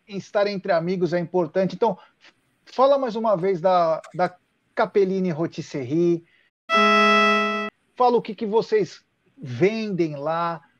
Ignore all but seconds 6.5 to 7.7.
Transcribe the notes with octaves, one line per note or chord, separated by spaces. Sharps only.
G#3 E5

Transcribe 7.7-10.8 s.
Fala o que, que vocês vendem lá,